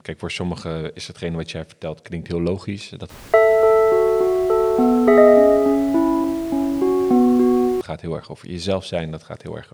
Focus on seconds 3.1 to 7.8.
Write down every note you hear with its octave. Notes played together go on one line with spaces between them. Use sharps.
A4 E5
A4
F#4
F#4
A4
B3
G#4 E5
D#5
E5
C#4
C#4
E4
E4
C#4
F#4
B3
F#4